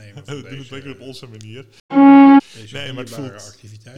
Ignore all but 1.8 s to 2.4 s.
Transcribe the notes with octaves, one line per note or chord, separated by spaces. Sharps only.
C#4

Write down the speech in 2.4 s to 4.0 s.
deze nee, maar het voelt, activiteit.